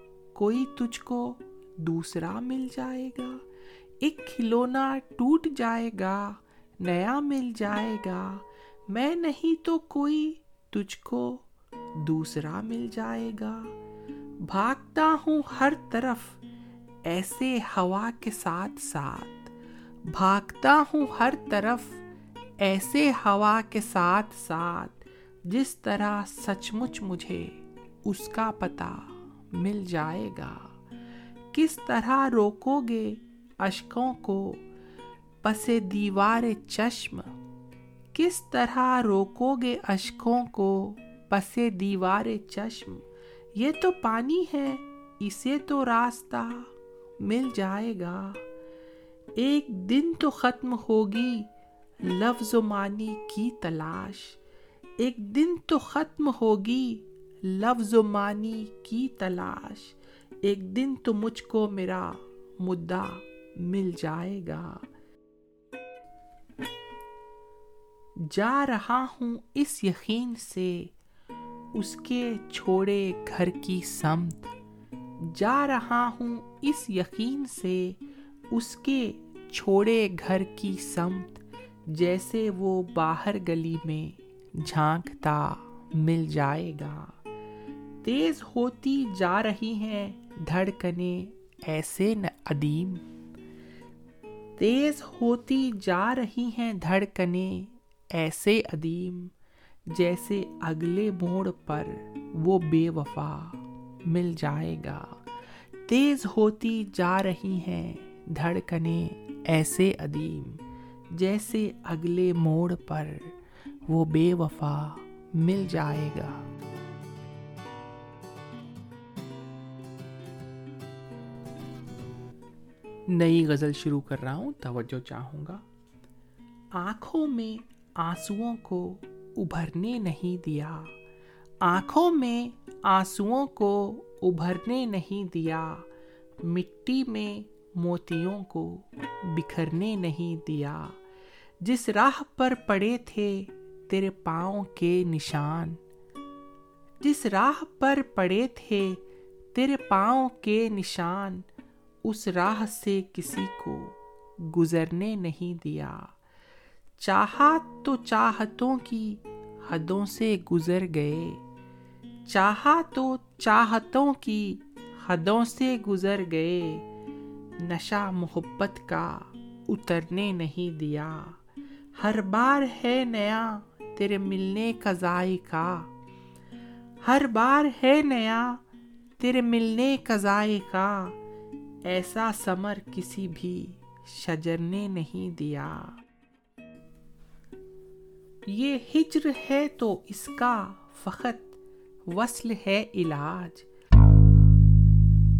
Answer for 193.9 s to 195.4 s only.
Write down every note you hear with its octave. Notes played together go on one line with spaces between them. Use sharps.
G#1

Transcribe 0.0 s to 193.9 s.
کوئی تجھ کو دوسرا مل جائے گا۔ ایک کھلونا ٹوٹ جائے گا، نیا مل جائے گا۔ میں نہیں تو کوئی تجھ کو دوسرا مل جائے گا۔ بھاگتا ہوں ہر طرف ایسے ہوا کے ساتھ ساتھ۔ بھاگتا ہوں ہر طرف ایسے ہوا کے ساتھ ساتھ جس طرح سچ مچ مجھے اس کا پتہ مل جائے گا۔ کس طرح روکو گے اشکوں کو پس دیوار چشم؟ کس طرح روکو گے اشکوں کو پس دیوار چشم؟ یہ تو پانی ہے، اسے تو راستہ مل جائے گا۔ ایک دن تو ختم ہوگی لفظ و معنی کی تلاش۔ ایک دن تو ختم ہوگی لفظ و معنی کی تلاش۔ ایک دن تو مجھ کو میرا مدعا مل جائے گا۔ جا رہا ہوں اس یقین سے۔ اس کے چھوڑے گھر کی سمت۔ جا رہا ہوں اس یقین سے، اس کے چھوڑے گھر کی سمت۔ جیسے وہ باہر گلی میں جھانکتا مل جائے گا۔ تیز ہوتی جا رہی ہیں دھڑکنے ایسے ادیم تیز ہوتی جا رہی ہیں دھڑکنے ایسے ادیم جیسے اگلے موڑ پر وہ بے وفا مل جائے گا۔ تیز ہوتی جا رہی ہیں دھڑکنے ایسے ادیم، جیسے اگلے موڑ پر وہ بے وفا مل جائے گا۔ نئی غزل شروع کر رہا ہوں، توجہ چاہوں گا۔ آنکھوں میں آنسو کو ابھرنے نہیں دیا۔ آنکھوں میں آنسو کو ابھرنے نہیں دیا۔ مٹی میں موتیوں کو بکھرنے نہیں دیا۔ جس راہ پر پڑے تھے تیرے پاؤں کے نشان۔ جس راہ پر پڑے تھے تیرے پاؤں کے نشان۔ اس راہ سے کسی کو گزرنے نہیں دیا۔ چاہت تو چاہتوں کی حدوں سے گزر گئے۔ چاہا تو چاہتوں کی حدوں سے گزر گئے۔ نشہ محبت کا اترنے نہیں دیا۔ ہر بار ہے نیا تیرے ملنے کا ذائقہ۔ ہر بار ہے نیا تیرے ملنے کا ذائقہ۔ ایسا سمر کسی بھی شجر نے نہیں دیا۔ یہ ہجر ہے تو اس کا فقط وصل ہے علاج۔